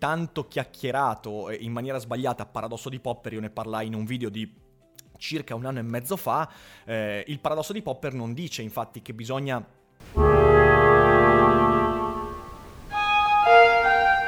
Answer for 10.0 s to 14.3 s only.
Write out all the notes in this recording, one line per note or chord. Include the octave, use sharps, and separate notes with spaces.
D2 A#2 A3 G4 G#4
G#5 D#6
A#4 F5
G5